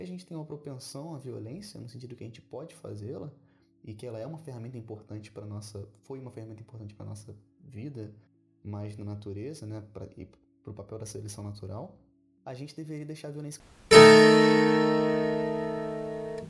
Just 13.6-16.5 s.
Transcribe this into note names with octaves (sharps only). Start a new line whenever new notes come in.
D#3 A3 D#4 A4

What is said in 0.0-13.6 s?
gente tem uma propensão à violência, no sentido que a gente pode fazê-la e que ela é uma ferramenta importante para nossa, foi uma ferramenta importante para nossa vida, mas na natureza, né, pra, e para o papel da seleção natural, a gente deveria deixar a violência